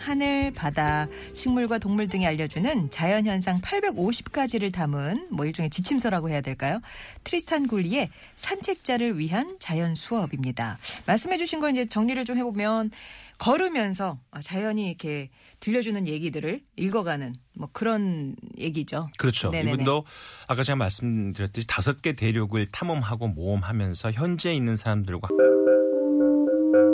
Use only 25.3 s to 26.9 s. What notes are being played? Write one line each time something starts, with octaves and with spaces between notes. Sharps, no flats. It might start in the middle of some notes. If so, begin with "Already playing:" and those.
Already playing: D#4 G4
C5
C5
D4 C5
C5
D#4 C5
C5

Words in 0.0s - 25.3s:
하늘, 바다, 식물과 동물 등이 알려주는 자연현상 850가지를 담은 뭐 일종의 지침서라고 해야 될까요? 트리스탄 굴리의 산책자를 위한 자연 수업입니다. 말씀해 주신 걸 이제 정리를 좀 해보면 걸으면서 자연이 이렇게 들려주는 얘기들을 읽어가는 뭐 그런 얘기죠. 그렇죠. 네네네. 이분도 아까 제가 말씀드렸듯이 다섯 개 대륙을 탐험하고 모험하면서 현재 있는 사람들과